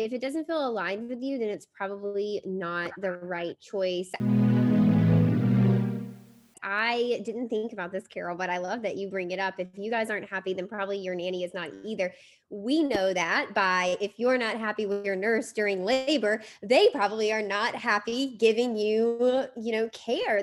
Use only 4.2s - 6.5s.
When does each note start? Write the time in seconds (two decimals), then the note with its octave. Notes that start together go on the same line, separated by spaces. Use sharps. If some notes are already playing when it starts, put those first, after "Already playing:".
Already playing: B2 G#3 B3
4.62 A2 E3 G#3 B3 D#4
5.16 B2 G3 A#3 D4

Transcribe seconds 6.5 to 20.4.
I didn't think about this, Carole, but I love that you bring it up. If you guys aren't happy, then probably your nanny is not either we know that by if you're not happy with your nurse during labor they probably are not happy giving you you know care.